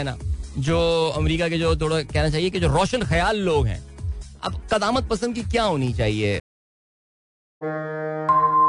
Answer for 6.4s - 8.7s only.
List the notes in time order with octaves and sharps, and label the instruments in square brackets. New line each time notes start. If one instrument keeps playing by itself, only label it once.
[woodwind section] D#3
[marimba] C6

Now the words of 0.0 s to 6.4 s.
ना, जो अमेरिका के जो थोड़ा कहना चाहिए कि जो रोशन ख्याल लोग हैं, अब कदामत पसंद की क्या होनी चाहिए?